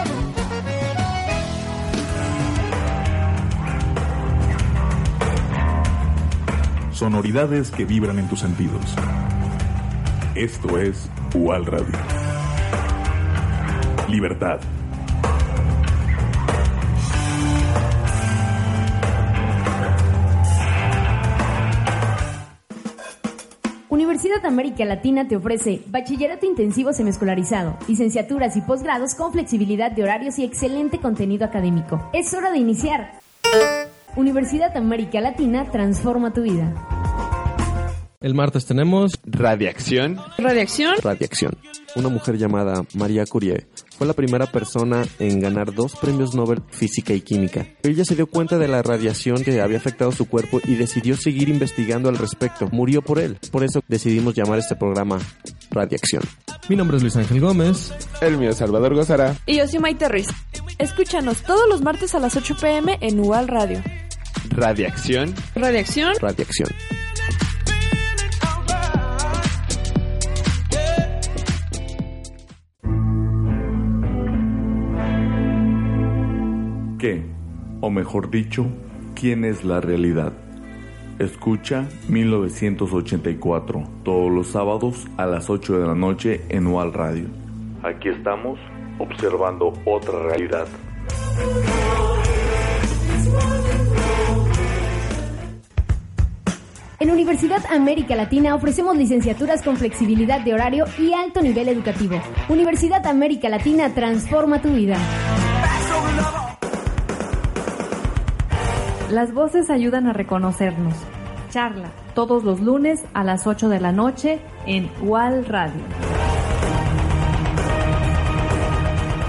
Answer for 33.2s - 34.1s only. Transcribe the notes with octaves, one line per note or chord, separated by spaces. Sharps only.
A#4
A3
D4